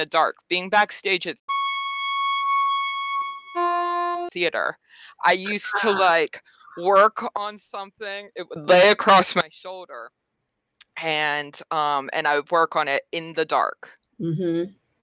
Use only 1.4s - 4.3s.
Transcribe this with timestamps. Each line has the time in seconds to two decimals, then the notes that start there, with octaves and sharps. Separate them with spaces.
1.49 C#6
3.56 F4